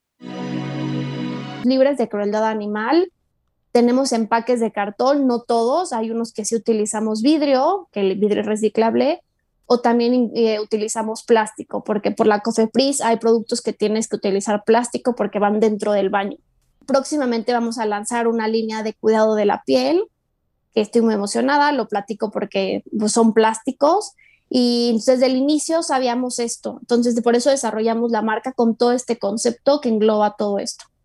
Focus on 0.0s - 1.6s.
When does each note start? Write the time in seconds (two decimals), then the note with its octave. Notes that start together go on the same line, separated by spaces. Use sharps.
0.18 C#3 F#3 B3 D#4 B5
0.72 B5
1.25 C#3 G#3 C#4 F#5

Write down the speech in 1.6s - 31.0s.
libres de crueldad animal. Tenemos empaques de cartón, no todos, hay unos que sí utilizamos vidrio, que el vidrio es reciclable, o también eh, utilizamos plástico, porque por la COFEPRIS hay productos que tienes que utilizar plástico porque van dentro del baño. Próximamente vamos a lanzar una línea de cuidado de la piel, que estoy muy emocionada, lo platico porque pues, son plásticos y desde el inicio sabíamos esto. Entonces, por eso desarrollamos la marca con todo este concepto que engloba todo esto.